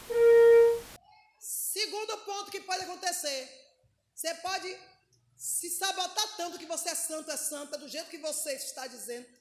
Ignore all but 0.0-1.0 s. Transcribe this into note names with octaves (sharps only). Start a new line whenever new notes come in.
A#4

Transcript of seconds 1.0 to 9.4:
Segundo ponto que pode acontecer: você pode se sabotar tanto que você é santo, é santa, do jeito que você está dizendo,